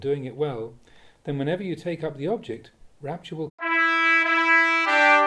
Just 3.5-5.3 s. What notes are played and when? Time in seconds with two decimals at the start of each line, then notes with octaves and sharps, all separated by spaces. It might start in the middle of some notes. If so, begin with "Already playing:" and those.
3.61 E4
4.24 E4
4.86 D4 G4